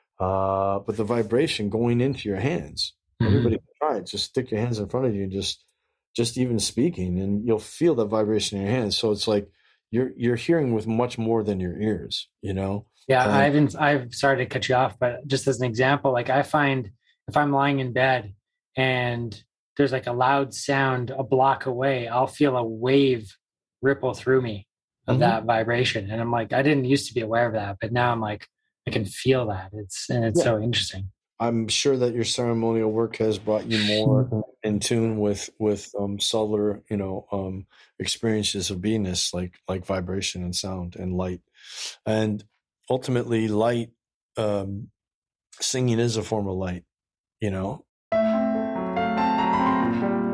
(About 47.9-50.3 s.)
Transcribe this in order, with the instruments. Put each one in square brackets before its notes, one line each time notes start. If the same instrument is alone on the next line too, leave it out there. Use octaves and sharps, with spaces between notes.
[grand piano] A2 E5
C4
A3
F#3
A3 F5
C4 A5
F#3 A#5
B5
C4
C6
A#2
G3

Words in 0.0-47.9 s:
uh, but the vibration going into your hands. Mm-hmm. Everybody can try it. Just stick your hands in front of you and just, just even speaking, and you'll feel that vibration in your hands. So it's like you're you're hearing with much more than your ears. You know. Yeah, um, I haven't. I've started to cut you off, but just as an example, like I find if I'm lying in bed and there's like a loud sound a block away, I'll feel a wave ripple through me of mm-hmm. that vibration. And I'm like, I didn't used to be aware of that, but now I'm like, I can feel that. It's and it's yeah. so interesting. I'm sure that your ceremonial work has brought you more in tune with with um, cellular, you know, um, experiences of beingness, like like vibration and sound and light, and ultimately light. Um, singing is a form of light, you know.